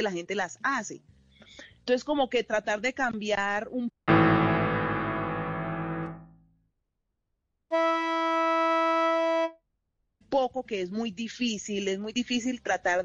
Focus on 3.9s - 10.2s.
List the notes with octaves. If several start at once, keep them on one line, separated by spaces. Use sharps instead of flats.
G#1 A2 E3
E4 E5